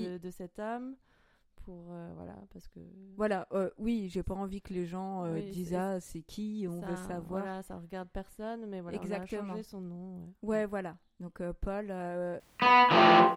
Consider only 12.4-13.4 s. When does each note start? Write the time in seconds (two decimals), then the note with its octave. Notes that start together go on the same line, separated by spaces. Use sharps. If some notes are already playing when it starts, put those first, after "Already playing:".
12.62 B3
12.91 E3 F3 A3 G4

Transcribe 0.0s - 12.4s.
de, de cet homme pour voilà parce que Voilà, oui, j'ai pas envie que les gens Oui, disent c'est- ah c'est qui, on ça, veut savoir. Voilà, ça regarde personne, mais voilà, on a Exactement. changé son nom. ouais. Ouais, voilà. Donc Paul,